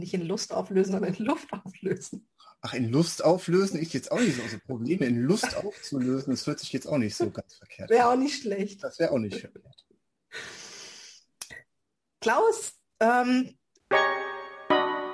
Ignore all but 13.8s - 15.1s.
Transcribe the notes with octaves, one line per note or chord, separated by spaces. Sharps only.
G4 G#4 C#5 D#5 A#5 C#6
D4 F#4 D#5 B5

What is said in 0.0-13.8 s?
Nicht in Lust auflösen, sondern in Luft auflösen. Ach, in Lust auflösen ist jetzt auch nicht so. Also Probleme in Lust aufzulösen, das hört sich jetzt auch nicht so ganz verkehrt Wäre auch nicht schlecht. Das wäre auch nicht verkehrt. Klaus ähm,